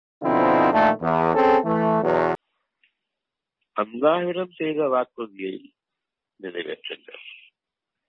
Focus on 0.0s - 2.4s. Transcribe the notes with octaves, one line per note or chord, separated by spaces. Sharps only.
B2 D3 F3 C4 D#4 E4
A#1 A#2 D#3 A3
E2
C4 C#4 G#4 A4
E3 A3
E2 B2 F#3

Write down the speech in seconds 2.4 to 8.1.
அல்லாவிடம் செய்த வாக்குறுதியை நிறைவேற்றுங்கள்.